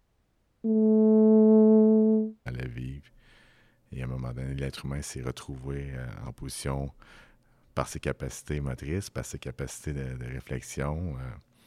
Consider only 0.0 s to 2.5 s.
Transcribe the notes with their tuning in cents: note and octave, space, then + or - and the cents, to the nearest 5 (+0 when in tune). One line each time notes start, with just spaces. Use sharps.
A3 -20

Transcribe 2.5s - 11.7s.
allait vivre. Et à un moment donné, l'être humain s'est retrouvé euh, en position par ses capacités motrices, par ses capacités de, réflexion,